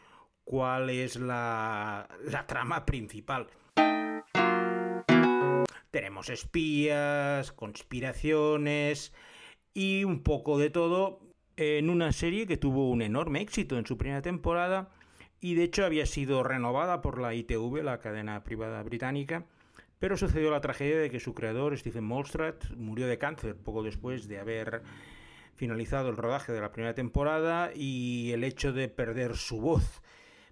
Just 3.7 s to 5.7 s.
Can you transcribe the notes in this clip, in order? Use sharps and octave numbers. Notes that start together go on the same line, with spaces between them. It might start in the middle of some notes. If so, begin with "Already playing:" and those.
A3 D#4 G5
F#3 A#3 F4
E3 A#3 B3 F#4 B5
F#4 G#5 F#6
C#3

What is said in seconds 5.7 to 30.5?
Tenemos espías, conspiraciones y un poco de todo en una serie que tuvo un enorme éxito en su primera temporada y de hecho había sido renovada por la ITV, la cadena privada británica, pero sucedió la tragedia de que su creador, Stephen Molstrat, murió de cáncer poco después de haber finalizado el rodaje de la primera temporada y el hecho de perder su voz